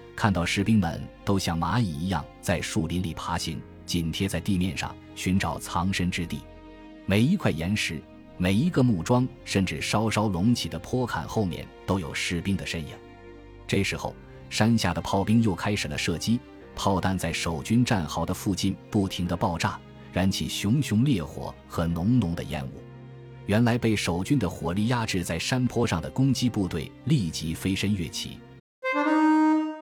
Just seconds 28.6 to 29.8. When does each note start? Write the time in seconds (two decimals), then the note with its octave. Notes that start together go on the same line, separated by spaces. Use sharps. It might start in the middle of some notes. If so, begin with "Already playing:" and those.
28.84 C5
28.95 D4
29.05 D#4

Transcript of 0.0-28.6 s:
看到士兵们都像蚂蚁一样在树林里爬行，紧贴在地面上寻找藏身之地。每一块岩石、每一个木桩，甚至稍稍隆起的坡坎后面，都有士兵的身影。这时候，山下的炮兵又开始了射击，炮弹在守军战壕的附近不停地爆炸。燃起熊熊烈火和浓浓的烟雾，原来被守军的火力压制在山坡上的攻击部队立即飞身跃起，